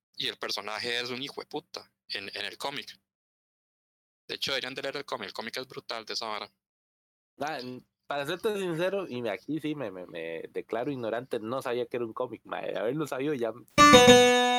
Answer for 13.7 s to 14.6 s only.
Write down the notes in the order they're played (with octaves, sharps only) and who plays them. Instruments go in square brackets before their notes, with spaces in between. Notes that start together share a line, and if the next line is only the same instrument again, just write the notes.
[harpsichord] D4
B3
B3